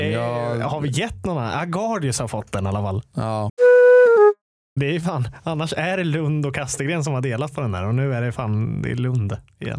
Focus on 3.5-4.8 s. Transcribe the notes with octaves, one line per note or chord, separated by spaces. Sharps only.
B4
A#4
G#4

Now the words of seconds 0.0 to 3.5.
Det, jag, Har vi gett några? Agardius har fått den i alla fall. ja.